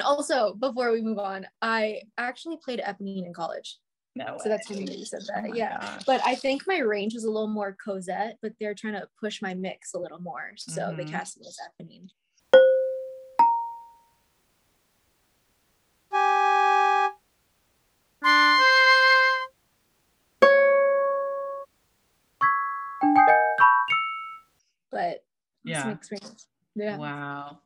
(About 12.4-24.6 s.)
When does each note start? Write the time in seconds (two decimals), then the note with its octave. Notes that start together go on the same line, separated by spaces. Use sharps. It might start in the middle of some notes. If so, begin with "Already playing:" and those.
12.54 C5
13.39 A#5
16.13 G4 G#5
18.24 D4 C6
18.60 C5
20.42 C#5
22.41 C#6 E6 G#6 B6
23.01 D4 G5
23.16 G5 G#5 D#6 G6 C7
23.27 A#4 D#5 F#5 G#5 G6 C#7
23.58 A5 B5 C#6 E6 G6
23.88 E6 C#7 F7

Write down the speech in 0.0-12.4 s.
also, before we move on, I actually played Eponine in college. No so that's when you said that. Oh yeah. Gosh. But I think my range was a little more Cosette, but they're trying to push my mix a little more. So mm-hmm. they cast me as Eponine.